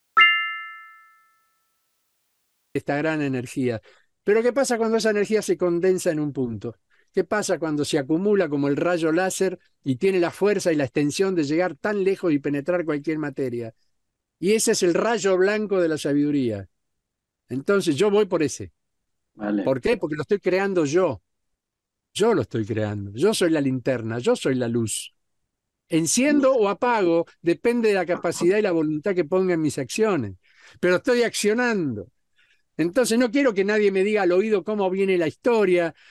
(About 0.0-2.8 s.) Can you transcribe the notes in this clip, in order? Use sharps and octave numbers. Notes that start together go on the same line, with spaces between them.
E6 A6 C7 F7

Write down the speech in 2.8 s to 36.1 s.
esta gran energía. Pero ¿qué pasa cuando esa energía se condensa en un punto? ¿Qué pasa cuando se acumula como el rayo láser y tiene la fuerza y la extensión de llegar tan lejos y penetrar cualquier materia? Y ese es el rayo blanco de la sabiduría. Entonces yo voy por ese. ¿Por qué? Porque lo estoy creando yo. Yo lo estoy creando. Yo soy la linterna, yo soy la luz. Enciendo o apago, depende de la capacidad y la voluntad que ponga en mis acciones. Pero estoy accionando. Entonces no quiero que nadie me diga al oído cómo viene la historia,